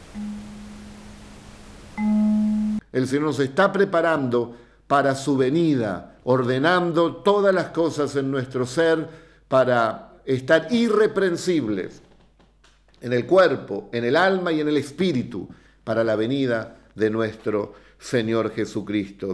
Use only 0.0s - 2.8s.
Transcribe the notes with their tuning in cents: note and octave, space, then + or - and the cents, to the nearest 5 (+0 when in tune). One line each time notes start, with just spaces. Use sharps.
G#3 +5
G#3 +40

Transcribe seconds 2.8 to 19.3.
El Señor nos está preparando para su venida, ordenando todas las cosas en nuestro ser para estar irreprensibles en el cuerpo, en el alma y en el espíritu para la venida de nuestro Señor Jesucristo.